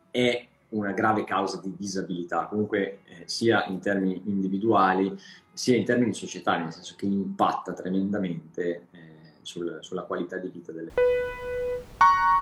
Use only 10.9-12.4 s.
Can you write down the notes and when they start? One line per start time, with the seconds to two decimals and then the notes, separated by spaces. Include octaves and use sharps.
10.98 B4
12.01 A#5 C#6 F#6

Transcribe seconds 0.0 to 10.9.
è una grave causa di disabilità, comunque eh, sia in termini individuali sia in termini societari, nel senso che impatta tremendamente eh, sul, sulla qualità di vita delle